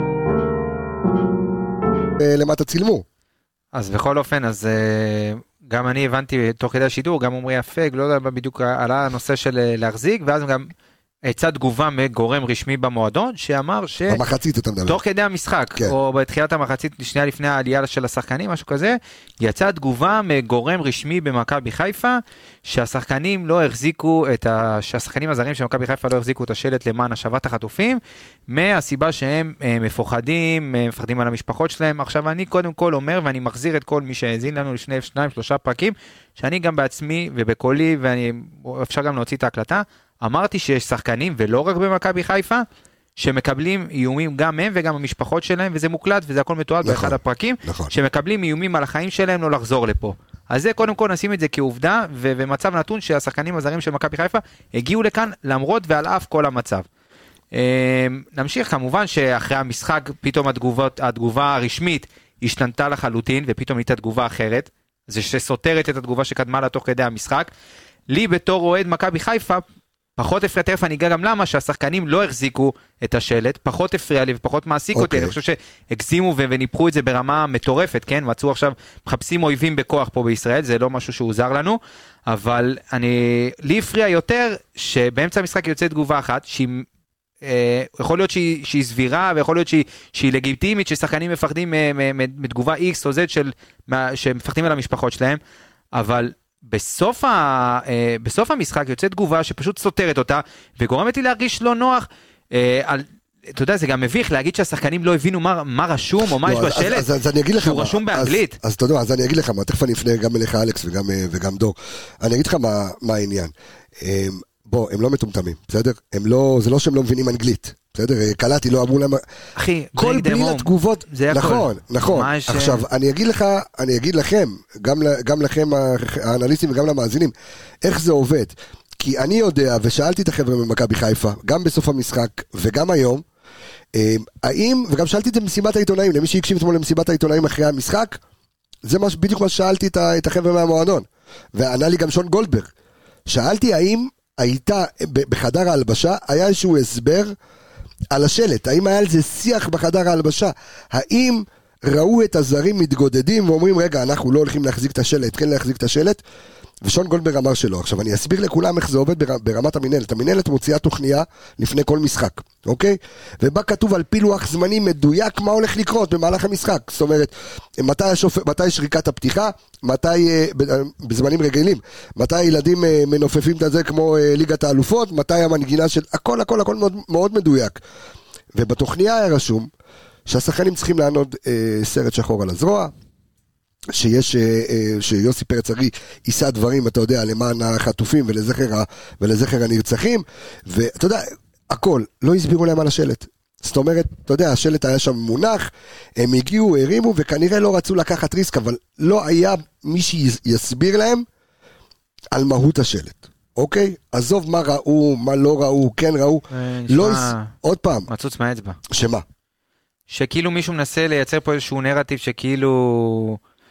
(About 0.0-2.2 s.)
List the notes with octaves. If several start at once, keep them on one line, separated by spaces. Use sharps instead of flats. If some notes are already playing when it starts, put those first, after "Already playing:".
Already playing: C2 C3 D#3 A#4
D#2 C#3 A3
C2 A#2 F#3 A3
D#2 C#3 F#3 A3 A4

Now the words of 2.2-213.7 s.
אה, למטה צילמו. אז בכל אופן אז אה, גם אני הבנתי תוך כדי השידור גם עמרי אפק לא יודע בדיוק עלה הנושא של אה, להחזיק ואז גם יצאה תגובה מגורם רשמי במועדון שאמר ש... במחצית אתה מדבר. תוך כדי המשחק, כן. או בתחילת המחצית, שנייה לפני העלייה של השחקנים, משהו כזה, יצאה תגובה מגורם רשמי במכבי חיפה, שהשחקנים לא החזיקו את ה... שהשחקנים הזרים של מכבי חיפה לא החזיקו את השלט למען השבת החטופים, מהסיבה שהם אה, מפוחדים, אה, מפחדים על המשפחות שלהם. עכשיו אני קודם כל אומר, ואני מחזיר את כל מי שהאזין לנו לפני שניים, שלושה פרקים, שאני גם בעצמי ובקולי, ואפשר גם להוציא את ההקלטה, אמרתי שיש שחקנים, ולא רק במכבי חיפה, שמקבלים איומים גם הם וגם המשפחות שלהם וזה מוקלט וזה הכל מתועד נכון, באחד הפרקים נכון. שמקבלים איומים על החיים שלהם לא לחזור לפה. אז זה קודם כל נשים את זה כעובדה ומצב נתון שהשחקנים הזרים של מכבי חיפה הגיעו לכאן למרות ועל אף כל המצב. אה, נמשיך כמובן שאחרי המשחק פתאום התגובות התגובה הרשמית השתנתה לחלוטין ופתאום נהייתה תגובה אחרת זה שסותרת את התגובה שקדמה לה תוך כדי המשחק. לי בתור אוהד מכבי חיפה פחות הפריע, תכף אני אגע גם למה שהשחקנים לא החזיקו את השלט, פחות הפריע לי ופחות מעסיק אותי, אוקיי. אני חושב שהגזימו וניפחו את זה ברמה מטורפת, כן? מצאו עכשיו, מחפשים אויבים בכוח פה בישראל, זה לא משהו שהוא זר לנו, אבל אני, לי הפריע יותר שבאמצע המשחק יוצאת תגובה אחת, שהיא... אה, יכול להיות שהיא, שהיא סבירה ויכול להיות שהיא, שהיא לגיטימית ששחקנים מפחדים מ- מתגובה X או Z של, שמפחדים על המשפחות שלהם, אבל בסוף, ה, אה, בסוף המשחק יוצאת תגובה שפשוט סותרת אותה וגורמת לי להרגיש לא נוח. אה, על, אתה יודע זה גם מביך להגיד שהשחקנים לא הבינו מה, מה רשום או מה יש לא, אז- בשלט. אז, אז לך שהוא מה, רשום אז- באנגלית. אז, אתה יודע, אז אני אגיד לך מה, תכף אני אפנה גם אליך אלכס וגם, אה, וגם דור. אני אגיד לך מה, מה העניין. הם, בוא, הם לא מטומטמים, בסדר? הם לא, זה לא שהם לא מבינים אנגלית, בסדר? אה, קלטתי, לא אמרו להם... אחי, כל בליל. התגובות, זה הכל. נכון, נכון. עכשיו, אני אגיד לך, אני אגיד לכם, גם, לכם האנליסטים וגם למאזינים, איך זה עובד. כי אני יודע, ושאלתי את החבר'ה ממכבי חיפה, גם בסוף המשחק וגם היום, אה, האם, וגם שאלתי את זה במסיבת העיתונאים, למי שהקשיב אתמול למסיבת העיתונאים אחרי המשחק, זה מה, בדיוק מה ששאלתי את, החבר'ה מהמועדון. וענה לי גם שון גולדברג. שאלתי האם הייתה, בחדר ההלבשה, היה איזשהו הסבר על השלט. האם היה על זה שיח בחדר ההלבשה? האם ראו את הזרים מתגודדים ואומרים, רגע, אנחנו לא הולכים להחזיק את השלט, כן להחזיק את השלט? ושון גולדברג אמר שלא. עכשיו אני אסביר לכולם איך זה עובד בר- ברמת המינהלת. המינהלת מוציאה תוכניה לפני כל משחק, אוקיי? ובה כתוב על פי לוח זמנים מדויק מה הולך לקרות במהלך המשחק. זאת אומרת, מתי, השופ... מתי שריקת הפתיחה, מתי, אה, אה, בזמנים רגילים, מתי הילדים אה, מנופפים את זה כמו ליגת האלופות, מתי המנגינה של... הכל הכל הכל מאוד, מאוד מדויק. ובתוכניה היה רשום שהשחקנים צריכים לענוד אה, סרט שחור על הזרוע, שיש, אה, אה, שיוסי פרץ ארי יישא דברים, אתה יודע, למען החטופים ולזכר, ה- ולזכר הנרצחים, ואתה יודע, הכל, לא הסבירו להם על השלט. זאת אומרת, אתה יודע, השלט היה שם מונח, הם הגיעו, הרימו, וכנראה לא רצו לקחת ריסק, אבל לא היה מי שיסביר להם על מהות השלט. אוקיי? עזוב מה ראו, מה לא ראו, כן ראו. אה, לא... עוד פעם, מצוץ מהאצבע. שמה? שכאילו מישהו מנסה לייצר פה איזשהו נרטיב שכאילו